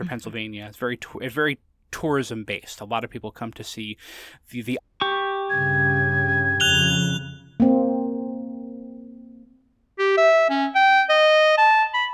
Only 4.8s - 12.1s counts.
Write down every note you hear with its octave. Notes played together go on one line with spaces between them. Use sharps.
G4 C#6
G2 C#3 G#6
F2 C#3 F#6 F7 G7
A#3 C4
G4
E5
C#4
G5
D#5
A5
B5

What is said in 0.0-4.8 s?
mm-hmm. Pennsylvania. It's very, it's very tourism based. A lot of people come to see the, the